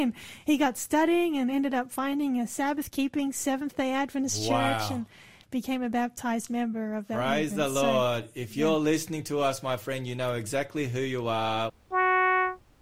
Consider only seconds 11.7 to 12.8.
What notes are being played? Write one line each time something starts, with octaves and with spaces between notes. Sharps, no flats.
F#4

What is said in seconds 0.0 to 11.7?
And he got studying and ended up finding a Sabbath keeping Seventh day Adventist Wow. church and became a baptized member of that. Praise the. So, Lord. if you're listening to us, my friend, you know exactly who you are.